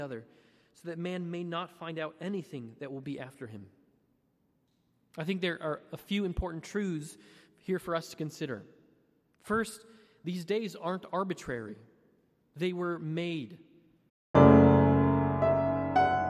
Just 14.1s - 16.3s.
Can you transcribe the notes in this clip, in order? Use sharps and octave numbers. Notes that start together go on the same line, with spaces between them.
F#1 F#2 C#3 F#3 A3 D5
E5
F#5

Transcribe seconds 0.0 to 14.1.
other, so that man may not find out anything that will be after him. I think there are a few important truths here for us to consider. First, these days aren't arbitrary, they were made.